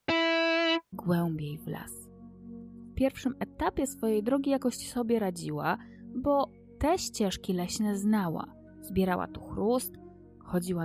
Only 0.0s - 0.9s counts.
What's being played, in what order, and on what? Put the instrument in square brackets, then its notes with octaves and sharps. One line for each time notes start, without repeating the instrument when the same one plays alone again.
[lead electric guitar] E4